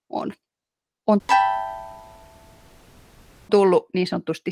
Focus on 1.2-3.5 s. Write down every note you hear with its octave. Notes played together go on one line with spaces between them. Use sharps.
E5 G5 A5 B5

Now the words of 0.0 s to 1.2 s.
on on